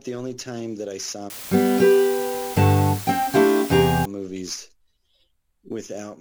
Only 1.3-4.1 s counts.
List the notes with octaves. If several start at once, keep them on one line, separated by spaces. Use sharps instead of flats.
G3 B3
G4 B4
G2 D3 A3 A5
C4 G5
A3 D4 E4 F4 G4
E2 C3 G4 G#4 A#5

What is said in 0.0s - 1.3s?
the only time that I saw